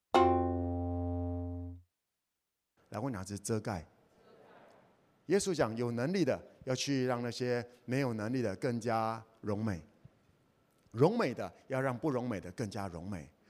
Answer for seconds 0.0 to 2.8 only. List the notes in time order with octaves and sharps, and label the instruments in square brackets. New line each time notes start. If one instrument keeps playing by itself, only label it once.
[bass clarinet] F2 [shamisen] C4 F4 F#4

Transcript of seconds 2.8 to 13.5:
来，我讲是遮盖。耶稣讲，有能力的要去让那些没有能力的更加荣美。荣美的要让不荣美的更加荣美